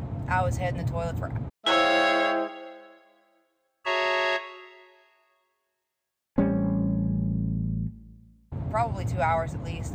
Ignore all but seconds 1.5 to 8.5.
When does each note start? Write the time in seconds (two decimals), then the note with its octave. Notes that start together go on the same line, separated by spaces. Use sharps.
1.66 G#3 E4 C5 C#5 E5 F5 G5
3.85 F#4 G#4 C#5 E5 A5 A#5
6.38 A1 G3 C4 C#4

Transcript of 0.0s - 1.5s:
I was heading the toilet for